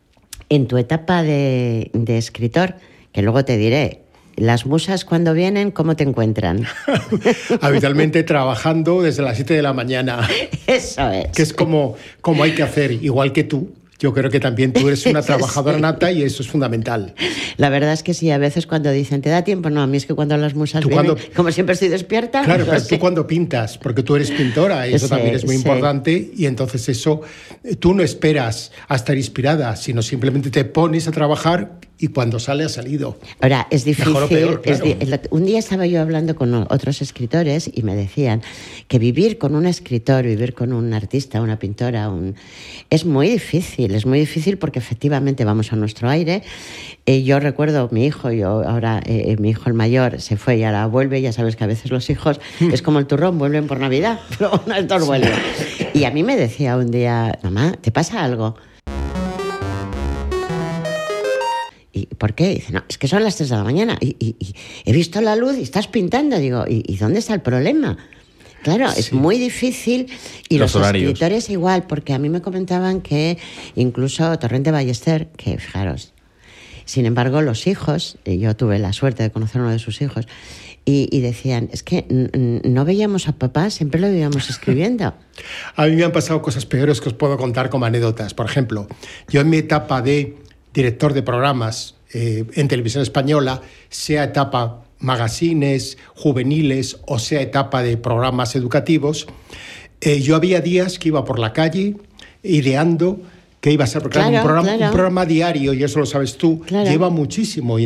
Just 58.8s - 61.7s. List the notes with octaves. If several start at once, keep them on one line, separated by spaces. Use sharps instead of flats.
C#2
F#3
G4
G2
C#2
F#4
E3
D#5
G#4
C5
A#5